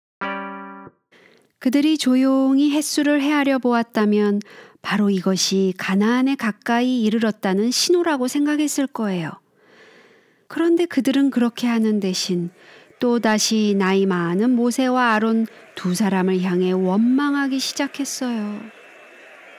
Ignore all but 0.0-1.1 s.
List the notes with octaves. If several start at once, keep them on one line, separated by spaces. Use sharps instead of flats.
G3 C#4 G4 D5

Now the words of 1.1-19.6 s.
그들이 조용히 햇수를 헤아려 보았다면 바로 이것이 가나안에 가까이 이르렀다는 신호라고 생각했을 거예요. 그런데 그들은 그렇게 하는 대신 또다시 나이 많은 모세와 아론 두 사람을 향해 원망하기 시작했어요.